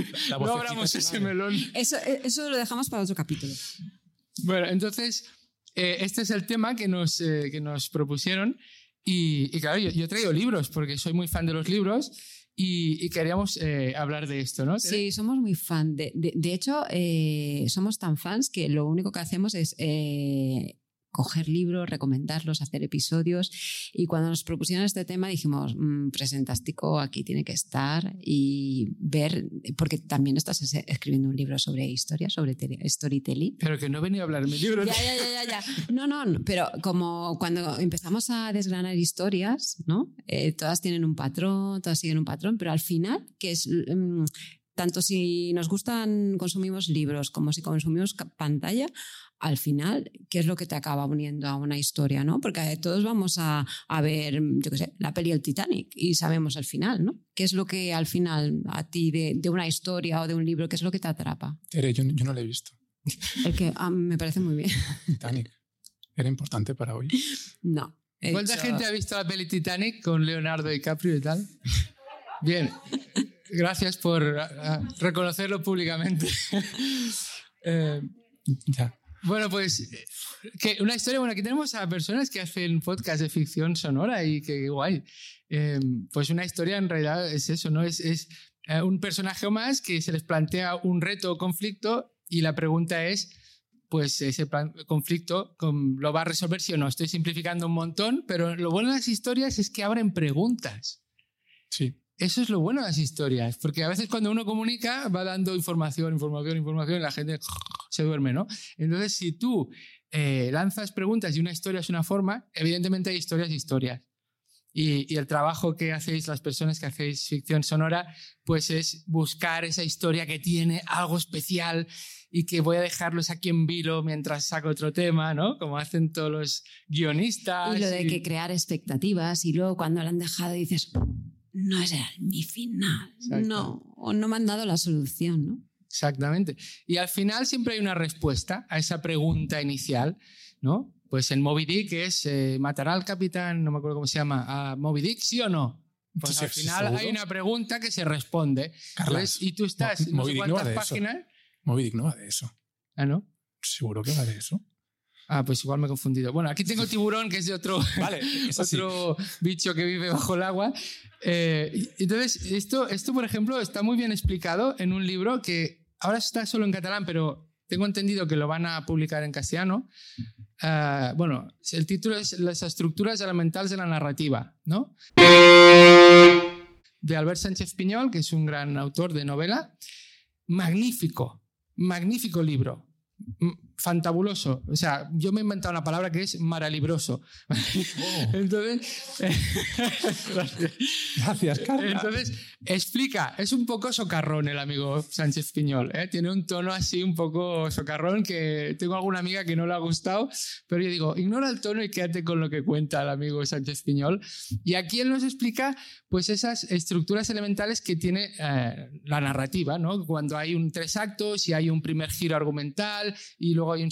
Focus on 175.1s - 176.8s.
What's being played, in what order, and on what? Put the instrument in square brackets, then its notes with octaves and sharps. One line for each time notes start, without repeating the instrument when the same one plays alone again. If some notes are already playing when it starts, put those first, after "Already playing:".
[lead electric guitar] F4 C5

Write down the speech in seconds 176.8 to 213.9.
De Albert Sánchez Piñol, que es un gran autor de novela. Magnífico, magnífico libro. Fantabuloso. O sea, yo me he inventado una palabra que es maralibroso. Entonces, gracias. Gracias, Carla. Entonces, explica, es un poco socarrón el amigo Sánchez Piñol, ¿eh? tiene un tono así un poco socarrón que tengo alguna amiga que no le ha gustado, pero yo digo, ignora el tono y quédate con lo que cuenta el amigo Sánchez Piñol. Y aquí él nos explica pues esas estructuras elementales que tiene eh, la narrativa, ¿no? Cuando hay un tres actos y hay un primer giro argumental y luego hay un